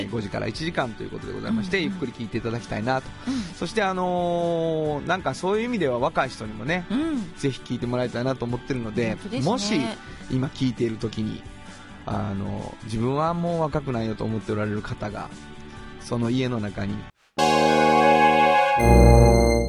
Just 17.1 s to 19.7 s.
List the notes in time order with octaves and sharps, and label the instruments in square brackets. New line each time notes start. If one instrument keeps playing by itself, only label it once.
[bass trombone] D#2 [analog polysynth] C5 C#5 F#5 [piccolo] G#5
[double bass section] B1 [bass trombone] A#2 [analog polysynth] C7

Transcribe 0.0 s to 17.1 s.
えー5時から1時間ということでございまして、うん。うんゆっくり聞いていただきたいなと。うそしてあのーなんかそういう意味では若い人にもね。ぜひ聞いてもらいたいなと思ってるので、ですね。もし今聞いている時に、あの、自分はもう若くないよと思っておられる方が、その家の中に